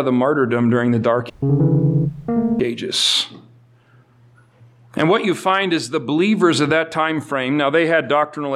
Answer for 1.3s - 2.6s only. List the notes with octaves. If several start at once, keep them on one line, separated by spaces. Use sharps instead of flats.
C#3
D3
E3
A#3
A3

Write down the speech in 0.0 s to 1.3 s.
of the martyrdom during the Dark